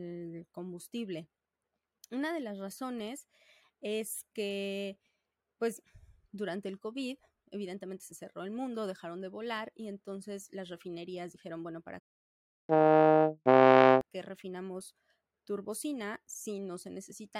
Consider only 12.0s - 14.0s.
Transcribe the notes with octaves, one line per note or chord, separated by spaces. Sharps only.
D#3
C3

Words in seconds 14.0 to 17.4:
qué refinamos turbocina si no se necesita?